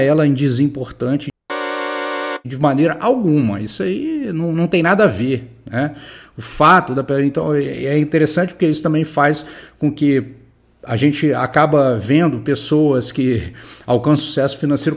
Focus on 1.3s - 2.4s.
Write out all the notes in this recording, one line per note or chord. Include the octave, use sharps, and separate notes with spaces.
D4 F#4 A#4 C5 C#5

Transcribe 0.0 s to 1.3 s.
ela desimportante